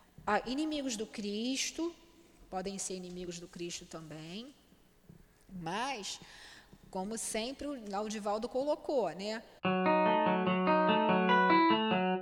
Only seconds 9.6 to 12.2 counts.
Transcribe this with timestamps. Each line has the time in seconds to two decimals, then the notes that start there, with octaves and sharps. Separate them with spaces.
9.65 F#3
9.86 D#4
10.06 A3
10.26 F#3
10.47 F#3
10.67 D#4
10.89 A3
11.09 F#3
11.29 B4
11.50 E4
11.70 A3
11.91 F#3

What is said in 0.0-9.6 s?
inimigos do Cristo, podem ser inimigos do Cristo também, mas como sempre o Laudivaldo colocou, né?